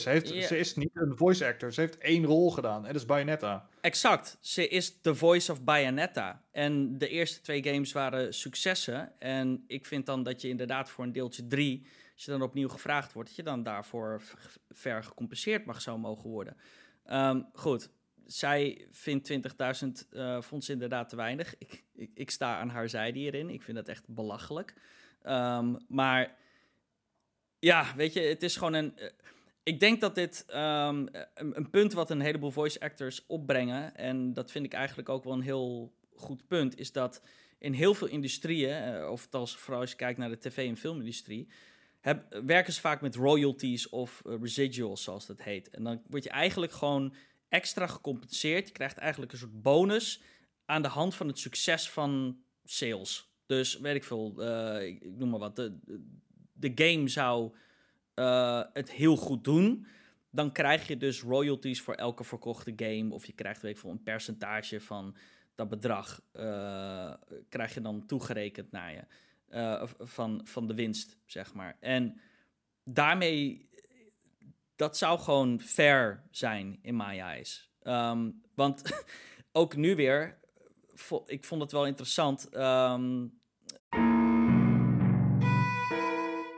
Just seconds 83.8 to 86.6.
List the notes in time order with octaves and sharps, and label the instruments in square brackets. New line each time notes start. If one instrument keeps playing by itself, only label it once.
[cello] D#2 [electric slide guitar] E4 A4 A#5
[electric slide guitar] B2 D3 F#3
A#2 C#3 F#3
[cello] B4
[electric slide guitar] E4 A#4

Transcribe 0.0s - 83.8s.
Ze, heeft, ze is niet een voice actor. Ze heeft één rol gedaan. En dat is Bayonetta. Exact. Ze is de voice of Bayonetta. En de eerste twee games waren successen. En ik vind dan dat je inderdaad voor een deeltje drie... als je dan opnieuw gevraagd wordt... dat je dan daarvoor ver gecompenseerd mag zo mogen worden. Um, goed, zij vindt 20.000 uh, vond ze inderdaad te weinig. Ik, ik, ik, sta aan haar zijde hierin. Ik vind dat echt belachelijk. Um, maar ja, weet je, het is gewoon een. Uh, ik denk dat dit um, een, punt wat een heleboel voice actors opbrengen. En dat vind ik eigenlijk ook wel een heel goed punt. Is dat in heel veel industrieën, uh, of als, vooral als je kijkt naar de tv- en filmindustrie. Werken ze vaak met royalties of residuals, zoals dat heet. En dan word je eigenlijk gewoon extra gecompenseerd. Je krijgt eigenlijk een soort bonus aan de hand van het succes van sales. Dus weet ik veel, uh, ik noem maar wat, de, de game zou uh, het heel goed doen. Dan krijg je dus royalties voor elke verkochte game. Of je krijgt weet ik veel, een percentage van dat bedrag. Uh, krijg je dan toegerekend naar je. van, van de winst, zeg maar. En daarmee dat zou gewoon fair zijn in mijn eyes. Um, want ook nu weer, ik vond het wel interessant. Um,